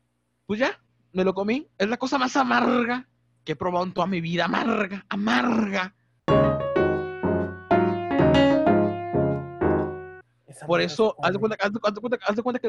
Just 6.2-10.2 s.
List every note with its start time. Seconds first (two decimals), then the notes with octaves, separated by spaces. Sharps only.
6.28 D#2 C#3 G#3 C#5
6.44 D#5
6.60 C#5
6.75 F2 D#3 G#3 F#4
7.23 F#2 F3 G#3
7.71 G#2 F#3 F4
8.11 C#4
8.19 D#2 C#3 F#3 D#4
8.34 C#4
8.50 D#4
8.66 G#2 F3 G#3 F4
9.13 F2 C#3 F3 G#3
9.61 F2 D#3 G#3 F#4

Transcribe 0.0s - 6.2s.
pues ya, me lo comí. Es la cosa más amarga que he probado en toda mi vida, amarga, amarga.